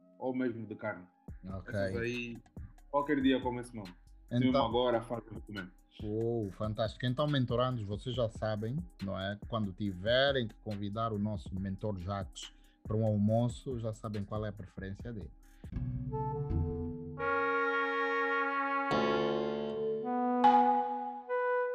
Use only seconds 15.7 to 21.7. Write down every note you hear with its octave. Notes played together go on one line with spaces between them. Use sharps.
B1 C#3
A4
D3
E2 E4
C#4 A#4
D2 F4
B3
G#5
B4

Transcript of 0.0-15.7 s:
ou mesmo de carne. Ok. Essas aí Qualquer dia como esse nome. Então, agora faz o documento. Oh, fantástico. Então, mentorandos, vocês já sabem, não é? Quando tiverem que convidar o nosso mentor Jacques para um almoço, já sabem qual é a preferência dele.